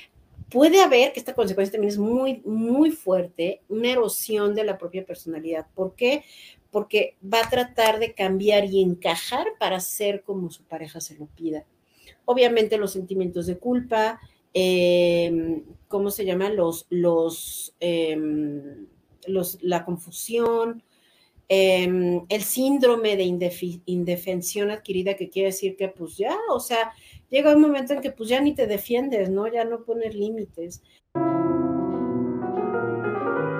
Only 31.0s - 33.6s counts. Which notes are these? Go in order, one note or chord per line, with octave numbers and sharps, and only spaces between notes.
C#3 E4
F3
F2
F2
F#3
B3
B2
D#4
G3 F#4
A#3 G#4
A#2 A#4
D#4
G#3 G#4
G4
C#4
A#4
D#3 B4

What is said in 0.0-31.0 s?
puede haber, que esta consecuencia también es muy, muy fuerte, una erosión de la propia personalidad. ¿Por qué? Porque va a tratar de cambiar y encajar para ser como su pareja se lo pida. Obviamente los sentimientos de culpa, em, ¿cómo se llama? Los, los, em, los, la confusión, em, el síndrome de indefensión adquirida, que quiere decir que pues ya, o sea, llega un momento en que pues ya ni te defiendes, ¿no? Ya no pones límites.